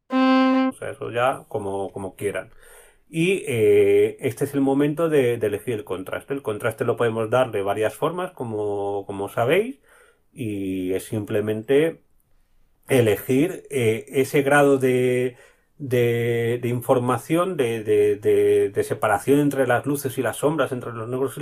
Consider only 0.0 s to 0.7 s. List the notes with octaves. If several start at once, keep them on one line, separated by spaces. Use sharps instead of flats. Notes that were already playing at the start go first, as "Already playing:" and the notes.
C4